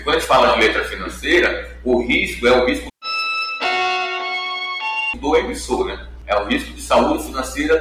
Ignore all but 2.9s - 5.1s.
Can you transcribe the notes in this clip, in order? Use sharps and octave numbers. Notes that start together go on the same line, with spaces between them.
E6 E7
F#4 F5
C#6
A5 F7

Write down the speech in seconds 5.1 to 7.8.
do emissor, né? É o risco de saúde financeira